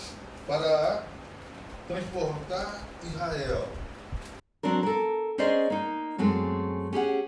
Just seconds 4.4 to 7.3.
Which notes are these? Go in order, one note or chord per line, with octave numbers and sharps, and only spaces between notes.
F#3 C4 D4 A#4
A4 A#4
C#4 G#4 A#4 C5 D5 D#5
A#3 D#4
F#2 G#3 A3 C4
C#4 G4 G#4 F#5